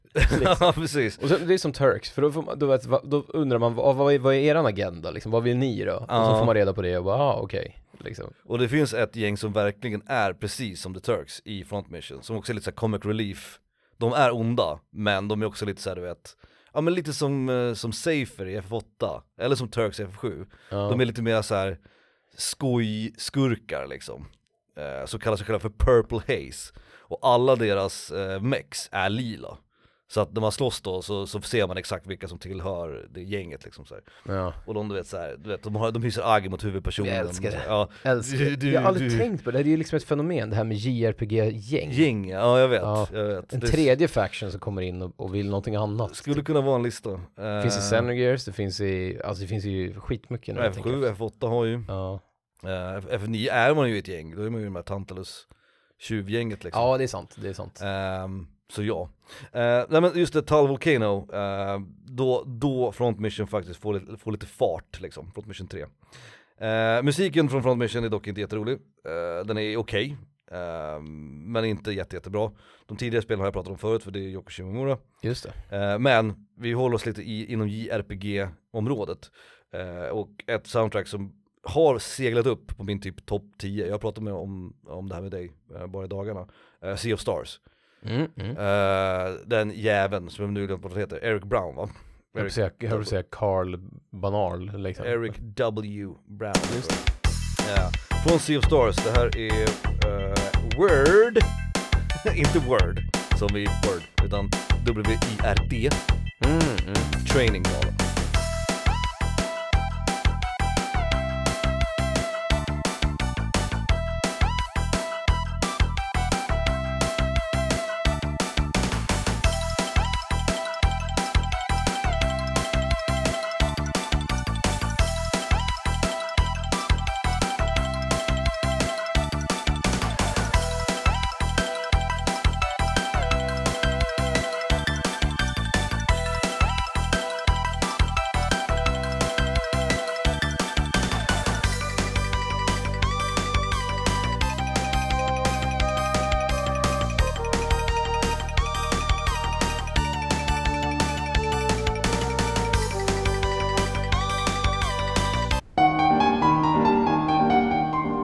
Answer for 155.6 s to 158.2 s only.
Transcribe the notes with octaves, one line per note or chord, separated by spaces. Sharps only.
D#3 F#5
G5
G3 A#3 D4
G#5
D#3 B5
A#5
G3 A#3 D4
A5
D#3 G#5
G5
G3 A#3 D4
F#5
D#3 G5
C6
G3 A#3 D4